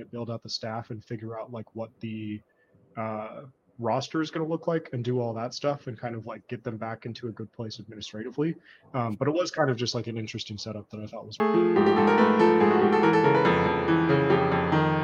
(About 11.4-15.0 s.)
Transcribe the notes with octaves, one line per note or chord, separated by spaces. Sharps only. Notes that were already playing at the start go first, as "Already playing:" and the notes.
Already playing: A3 G#4
F3
G#2 G4
G4
G#2 A4
A#4
A3 B4
F3 A4
G#2 G#4
F#4
G#2 G4
A4
E3 A#4
A4
C#3 A#4
B4
F2 A4
F2
E3
C#3
F2 G4
F2
D#3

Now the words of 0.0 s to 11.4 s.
to build out the staff and figure out like what the uh, roster is going to look like and do all that stuff and kind of like get them back into a good place administratively. Um, but it was kind of just like an interesting setup that I thought was